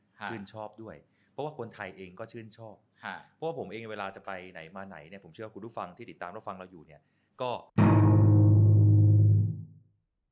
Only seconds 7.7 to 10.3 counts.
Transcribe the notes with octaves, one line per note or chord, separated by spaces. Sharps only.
G#2 B2 D#3 E3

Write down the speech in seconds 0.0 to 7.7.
ฮะชื่นชอบด้วยเพราะว่าคนไทยเองก็ชื่นชอบฮะเพราะว่าผมเองเวลาจะไปไหนมาไหนเนี่ยผมเชื่อว่าคุณผู้ฟังที่ติดตามรับฟังเราอยู่เนี่ยก็